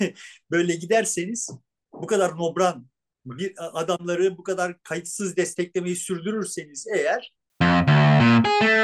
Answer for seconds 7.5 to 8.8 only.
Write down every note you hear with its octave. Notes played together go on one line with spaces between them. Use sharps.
F2
D2
A#2
G#4
A3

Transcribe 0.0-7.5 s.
böyle giderseniz bu kadar nobran bir adamları bu kadar kayıtsız desteklemeyi sürdürürseniz eğer